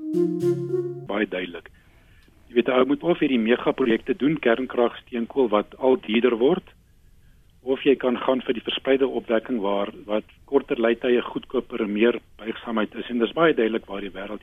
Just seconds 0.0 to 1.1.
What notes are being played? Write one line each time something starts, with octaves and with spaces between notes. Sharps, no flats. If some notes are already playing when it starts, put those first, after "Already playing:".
Already playing: D#4
F3 F4
C#3 F4
F4 F#4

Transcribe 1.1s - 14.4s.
baie duidelik. Jy weet ou moet of hierdie megaprojekte doen kernkrag steenkool wat al duurder word of jy kan gaan vir die verspreide opwekking waar wat korter leitye goedkoper en meer buigsaamheid is en dis baie duidelik waar die wêreld